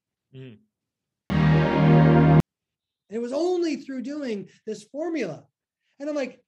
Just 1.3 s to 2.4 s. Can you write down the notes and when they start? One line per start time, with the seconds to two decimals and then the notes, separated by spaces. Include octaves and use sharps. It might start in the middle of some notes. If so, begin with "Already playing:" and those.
Already playing: D#2 D#3 G3 A#3 C#4 D#4
1.43 F4